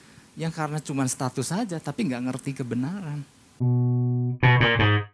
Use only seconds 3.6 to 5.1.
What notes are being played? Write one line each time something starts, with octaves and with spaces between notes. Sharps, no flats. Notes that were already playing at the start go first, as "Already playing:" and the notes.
Already playing: B2
B2
A#2
G#2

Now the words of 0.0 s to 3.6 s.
yang karena cuma status saja tapi nggak ngerti kebenaran.